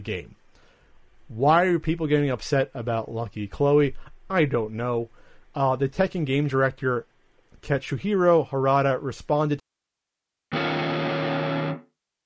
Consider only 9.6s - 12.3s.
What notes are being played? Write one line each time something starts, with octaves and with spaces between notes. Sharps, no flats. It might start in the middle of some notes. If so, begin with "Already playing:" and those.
D#3 B3 C#4 F4 A4 C#5